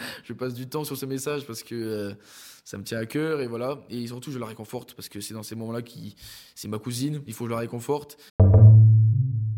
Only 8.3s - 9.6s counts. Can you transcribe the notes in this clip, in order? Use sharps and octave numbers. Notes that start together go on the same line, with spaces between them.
G2
G2
A2
C3
A2